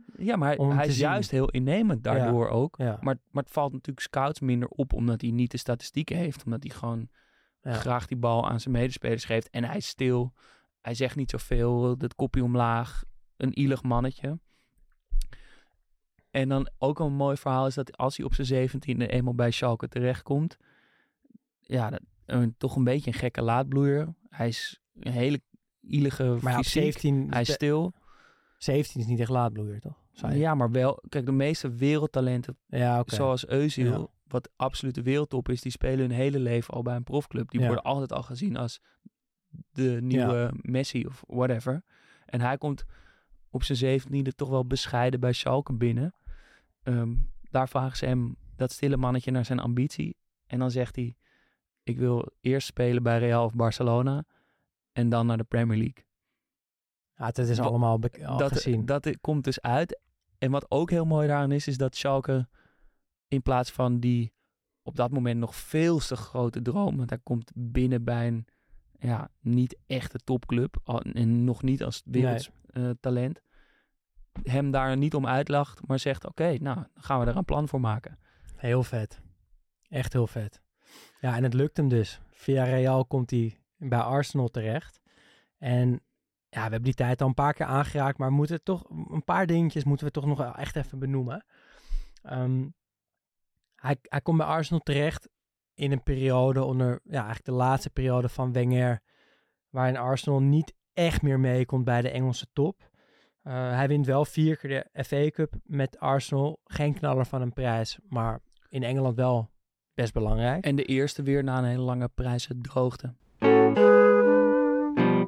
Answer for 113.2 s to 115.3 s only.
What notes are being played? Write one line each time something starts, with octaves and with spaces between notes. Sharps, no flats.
A2 C#4 F#4 A4
G#3 G#4 B4
D4
B2 F3 G3